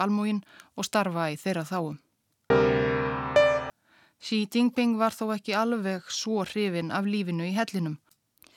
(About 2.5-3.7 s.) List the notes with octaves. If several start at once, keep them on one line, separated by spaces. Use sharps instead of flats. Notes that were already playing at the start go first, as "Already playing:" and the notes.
Already playing: D2 C3 G3 A#4
D5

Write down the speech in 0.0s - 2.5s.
almúin og starfa í þeirra þáum.